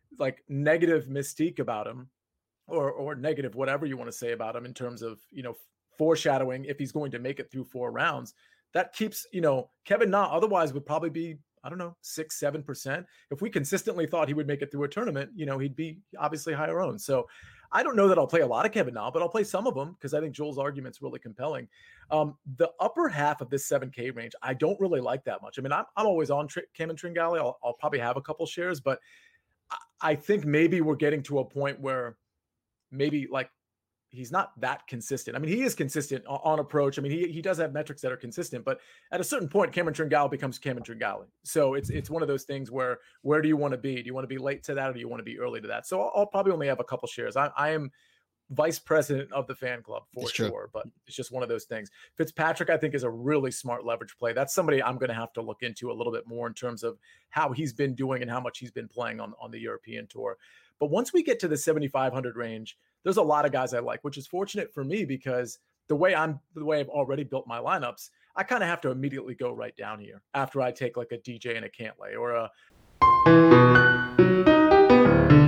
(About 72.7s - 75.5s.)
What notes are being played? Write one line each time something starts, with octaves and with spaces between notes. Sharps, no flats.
C6
E3
B2
F#6
F#3
D#4
G4
B3
D1
D3